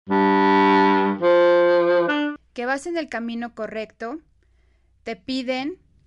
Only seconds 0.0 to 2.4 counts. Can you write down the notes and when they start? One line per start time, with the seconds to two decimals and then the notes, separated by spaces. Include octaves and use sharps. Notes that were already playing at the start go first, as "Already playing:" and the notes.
0.09 G2
1.21 F3
2.08 D4